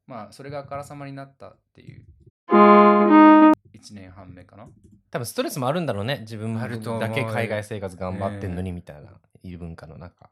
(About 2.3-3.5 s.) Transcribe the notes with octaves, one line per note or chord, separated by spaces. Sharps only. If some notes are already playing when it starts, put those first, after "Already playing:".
G#3 F4
D#4